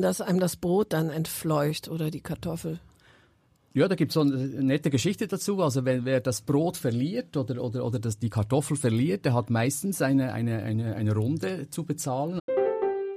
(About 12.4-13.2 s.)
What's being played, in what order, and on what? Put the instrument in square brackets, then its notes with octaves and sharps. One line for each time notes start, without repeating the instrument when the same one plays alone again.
[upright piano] C5
G4
A4
G4